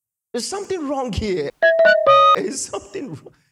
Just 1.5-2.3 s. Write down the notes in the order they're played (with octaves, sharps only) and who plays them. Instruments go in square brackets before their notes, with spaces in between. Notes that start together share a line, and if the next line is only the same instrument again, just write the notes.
[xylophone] E5 [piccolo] G#6
[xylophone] E5
[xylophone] D#5 [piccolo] F#6
[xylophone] C#5 [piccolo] D#6